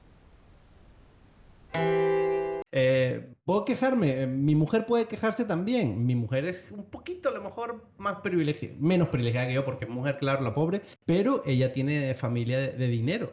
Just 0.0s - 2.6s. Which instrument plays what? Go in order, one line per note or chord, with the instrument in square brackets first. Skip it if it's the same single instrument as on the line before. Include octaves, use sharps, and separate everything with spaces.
[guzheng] E3 [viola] G4 C5